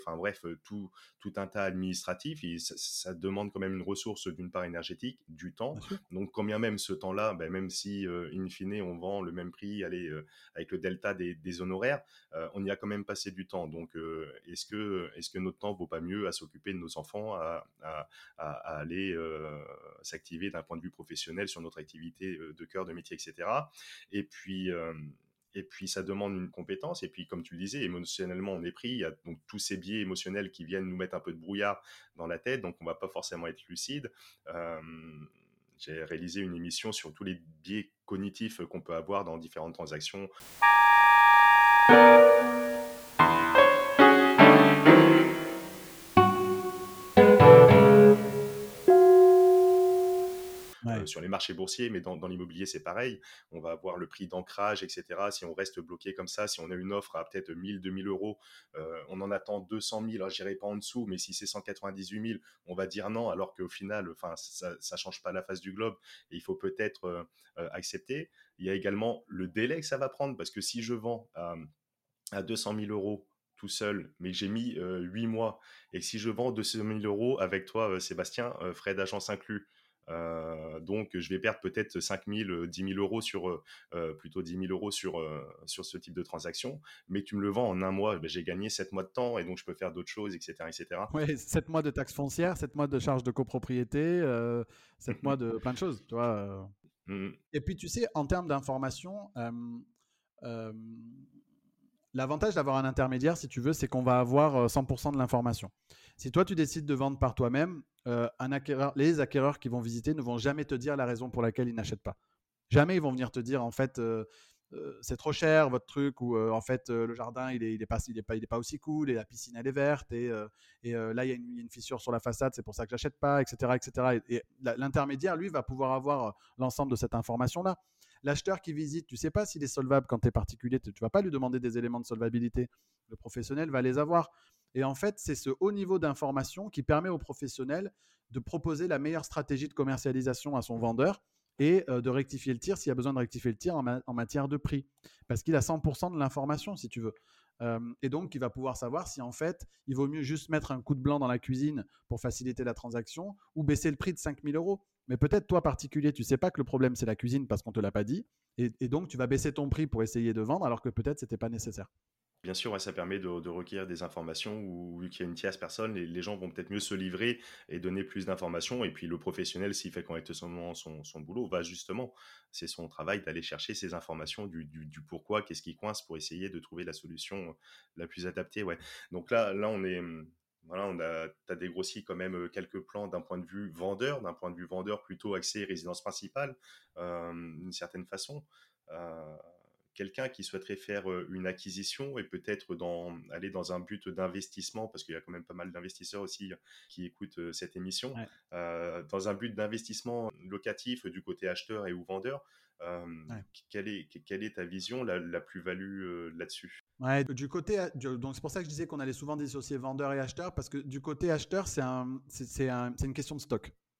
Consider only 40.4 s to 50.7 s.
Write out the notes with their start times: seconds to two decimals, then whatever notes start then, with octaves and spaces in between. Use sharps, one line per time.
40.62 G#5 A#5 D6
41.89 B3 A#4 D5
43.19 E2 C6
43.55 C5 C#5
43.99 C#4 F#4 G#4
44.38 D3 G3 A3 C#4 D#4 A4
44.86 D#3 E3 F#3 C4
46.17 F#4
47.17 G#3 B3
47.40 B2 D3 E3
47.68 C#3 G#3
48.88 F#4 F5